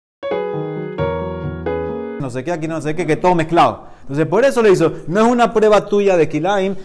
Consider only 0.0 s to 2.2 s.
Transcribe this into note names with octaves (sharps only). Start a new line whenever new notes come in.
C#5
F#3 G#4 B4
D#3
F#3
E2 A#4 C#5
F#3
E2
C#4 G#4 B4
A#3